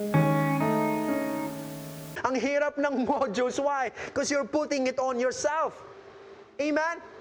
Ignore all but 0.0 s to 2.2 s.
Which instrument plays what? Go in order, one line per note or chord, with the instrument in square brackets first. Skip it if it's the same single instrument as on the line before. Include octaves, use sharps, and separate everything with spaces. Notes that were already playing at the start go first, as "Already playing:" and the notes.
Already playing: [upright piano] G#3
[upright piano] D#2 [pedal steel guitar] C#4
[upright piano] A3 [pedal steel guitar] D#4
[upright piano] C#4